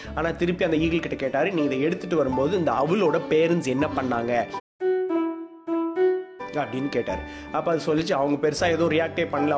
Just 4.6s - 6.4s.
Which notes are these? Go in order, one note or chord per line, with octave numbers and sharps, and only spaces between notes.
F#4
E4
E4
F#4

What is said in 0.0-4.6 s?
ஆனால் திருப்பி அந்த ஈகிள் கிட்ட கேட்டார் நீ இதை எடுத்துகிட்டு வரும்போது இந்த அவுலோட பேரண்ட்ஸ் என்ன பண்ணாங்க?